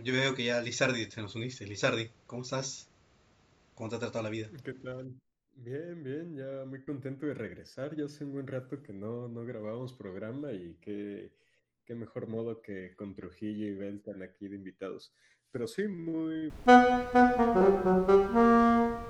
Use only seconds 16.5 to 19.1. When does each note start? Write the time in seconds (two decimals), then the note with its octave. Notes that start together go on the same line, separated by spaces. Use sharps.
16.68 B3
17.15 B3
17.38 A#3
17.55 F#3
17.61 G3
17.85 F#3
18.08 G3
18.31 A#3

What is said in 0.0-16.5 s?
yo veo que ya Lizardi te nos uniste. Lizardi, ¿cómo estás? ¿Cómo te ha tratado la vida? ¿Qué tal? Bien, bien, ya muy contento de regresar. Ya hace un buen rato que no, no grabábamos programa y qué, qué mejor modo que con Trujillo y Beltan aquí de invitados. Pero sí, muy,